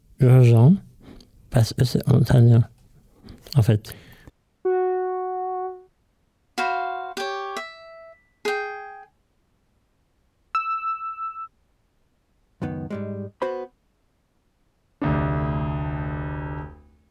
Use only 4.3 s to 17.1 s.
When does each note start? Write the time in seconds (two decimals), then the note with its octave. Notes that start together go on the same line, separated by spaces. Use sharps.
4.65 F#4
6.58 F#4 C5 F5 B5
7.17 G4 C#5
7.56 E5
8.45 G#4 G5
10.55 E6
12.62 C#2 F#2 D#3 B3
12.90 G#2 G3 G#3
13.42 B3 F#4 C5 B5
15.02 F1 D2 D4